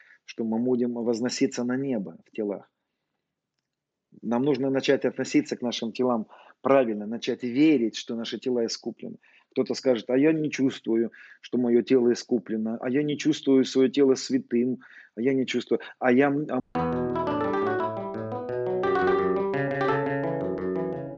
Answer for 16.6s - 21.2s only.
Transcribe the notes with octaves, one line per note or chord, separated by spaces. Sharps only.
E2 B3
B2
E2
E4
A2 D4
G3 A4
G4
A2 F#4
A2 E4
G3
A2
B3
B2
F#3
F#2 G4
F#4
F#2
G4
F#2
G3
C#3
C#3
G4
C#3 A4
C#3
E3
F#2
F#2
E3
C#3